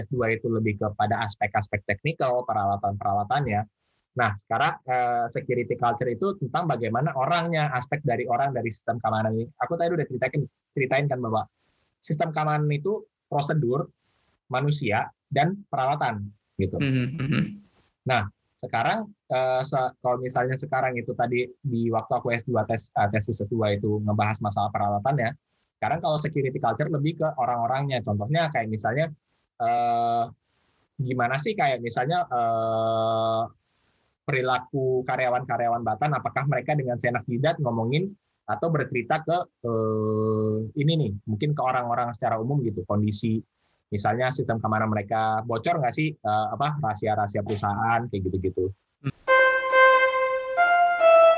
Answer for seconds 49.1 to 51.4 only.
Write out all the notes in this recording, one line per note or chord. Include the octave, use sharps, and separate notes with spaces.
C5
C5
F5
E5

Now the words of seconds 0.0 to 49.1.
S2 itu lebih kepada aspek-aspek teknikal peralatan-peralatannya. Nah, sekarang uh, security culture itu tentang bagaimana orangnya, aspek dari orang dari sistem keamanan ini. Aku tadi udah ceritain ceritain kan bahwa sistem keamanan itu prosedur, manusia dan peralatan gitu. Mm -hmm. Nah, sekarang uh, kalau misalnya sekarang itu tadi di waktu aku S2 tes uh, tesis S2 itu ngebahas masalah peralatannya, sekarang kalau security culture lebih ke orang-orangnya. Contohnya kayak misalnya uh, gimana sih kayak misalnya uh, perilaku karyawan-karyawan Batan apakah mereka dengan senak jidat ngomongin atau bercerita ke uh, ini nih, mungkin ke orang-orang secara umum gitu, kondisi misalnya sistem keamanan mereka bocor nggak sih uh, apa rahasia-rahasia perusahaan kayak gitu-gitu mhm,